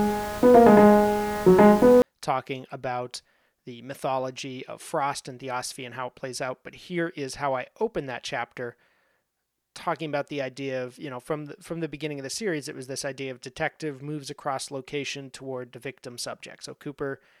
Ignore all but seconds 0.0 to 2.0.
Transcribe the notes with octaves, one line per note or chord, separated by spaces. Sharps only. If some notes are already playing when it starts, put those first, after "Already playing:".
Already playing: G#3
B3
A#3
G#3
G#3
F#3
G#3
B3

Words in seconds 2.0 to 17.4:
talking about the mythology of Frost and Theosophy and how it plays out. But here is how I open that chapter, talking about the idea of, you know, from the, from the beginning of the series, it was this idea of detective moves across location toward the victim subject. So Cooper